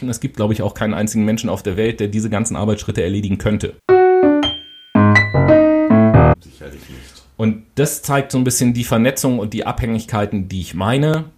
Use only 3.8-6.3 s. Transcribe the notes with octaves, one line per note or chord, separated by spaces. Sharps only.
F#4
D4
G7
G#2
B6
F#1
D#4
A2
D#1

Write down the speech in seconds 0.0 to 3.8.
Und es gibt, glaube ich, auch keinen einzigen Menschen auf der Welt, der diese ganzen Arbeitsschritte erledigen könnte.